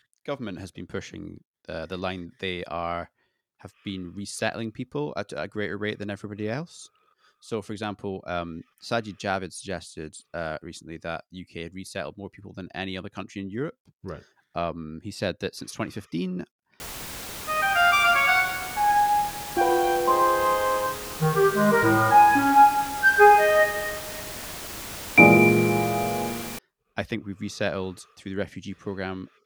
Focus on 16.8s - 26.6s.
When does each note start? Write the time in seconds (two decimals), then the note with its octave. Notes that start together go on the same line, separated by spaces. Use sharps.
17.48 D#5
17.62 G5
17.75 F5
17.92 D6
18.04 F5
18.15 C#5
18.28 F#5
18.77 G#5
19.57 F4 F#4 B4 G5
20.07 D#4 G#4 C5 C6
21.21 D#3
21.35 G4
21.54 G#3
21.71 A#4
21.83 A2
22.11 G#5
22.35 C#4
22.54 G#5
23.02 G6
23.18 G#4
23.37 D#5
25.18 A#2 E3 G#3 D7